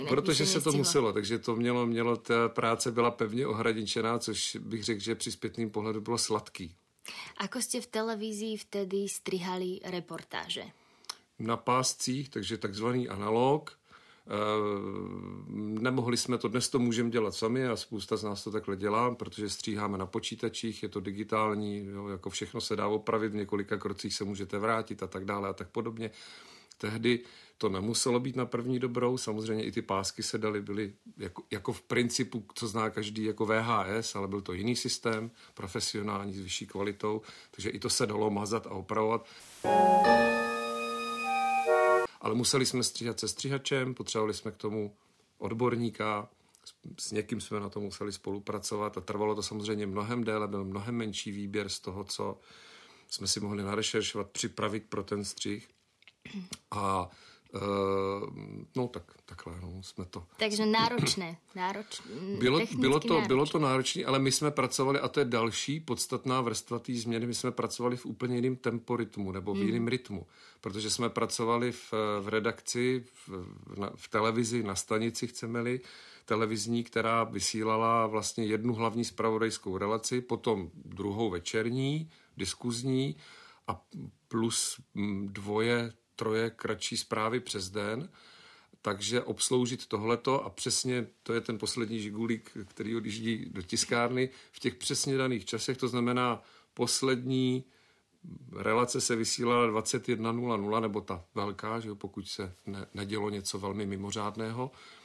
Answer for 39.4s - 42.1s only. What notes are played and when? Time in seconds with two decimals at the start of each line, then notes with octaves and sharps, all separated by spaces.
39.64 F#3 G#3 G#5
40.04 A#3 D5 G#5 A5 D#6
41.24 G5
41.65 F#4 A#4 D#5